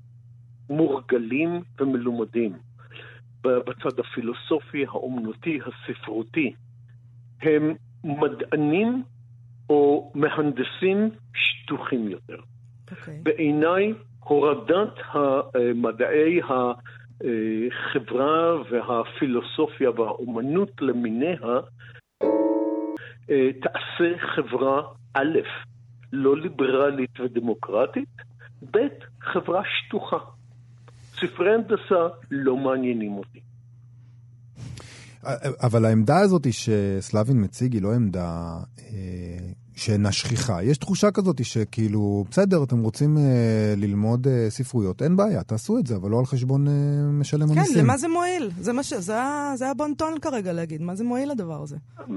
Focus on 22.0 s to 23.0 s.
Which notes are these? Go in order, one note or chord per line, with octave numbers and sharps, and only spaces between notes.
D#4 E4 A4 C5 C#5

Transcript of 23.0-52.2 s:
תעשה חברה א', לא ליברלית ודמוקרטית, ב', חברה שטוחה. ספרי הנדסה לא מעניינים אותי. אבל העמדה הזאת שסלאבין מציג היא לא עמדה אה, שאינה שכיחה. יש תחושה כזאת שכאילו, בסדר, אתם רוצים אה, ללמוד אה, ספרויות, אין בעיה, תעשו את זה, אבל לא על חשבון אה, משלם כן, המיסים. כן, למה זה מועיל? זה, מה ש... זה, זה הבונטון כרגע להגיד, מה זה מועיל הדבר הזה?